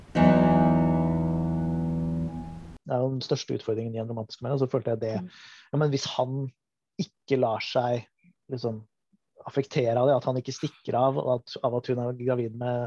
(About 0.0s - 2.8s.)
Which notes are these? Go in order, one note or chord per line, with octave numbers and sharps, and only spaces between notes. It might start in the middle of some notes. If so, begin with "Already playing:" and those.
E2 E3 F#3 B3 D#4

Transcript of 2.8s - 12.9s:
Det er jo den største utfordringen i en romantisk komedie. Så følte jeg det mm. ja, Men hvis han ikke lar seg liksom affektere av det, at han ikke stikker av at, av at hun er gravid med